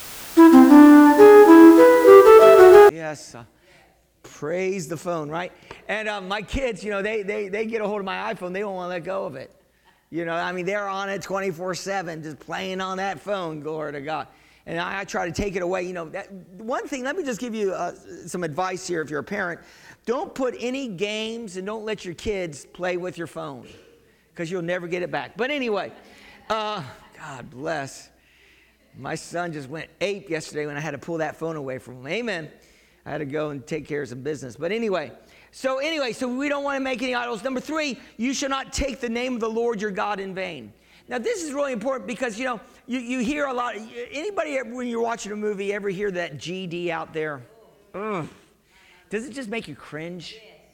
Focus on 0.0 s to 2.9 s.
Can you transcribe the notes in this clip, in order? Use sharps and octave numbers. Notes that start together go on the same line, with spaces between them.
E4
C4
D4
G#4
E4
B4
G4
A4
E5
F#4
G#4